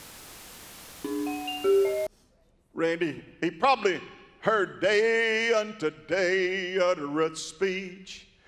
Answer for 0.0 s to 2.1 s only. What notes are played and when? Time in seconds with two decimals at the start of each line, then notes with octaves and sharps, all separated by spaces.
1.04 D4
1.27 F#5
1.47 F7
1.64 G4
1.85 D#5